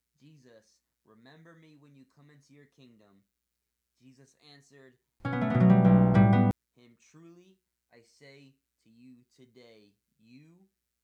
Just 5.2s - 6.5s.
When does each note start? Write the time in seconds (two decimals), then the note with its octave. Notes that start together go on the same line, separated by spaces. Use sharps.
5.25 B2 C#4
5.33 B3
5.41 A3
5.50 B2 B3
5.60 F#3
5.69 G3
5.85 B1
6.14 A2 G3
6.33 B3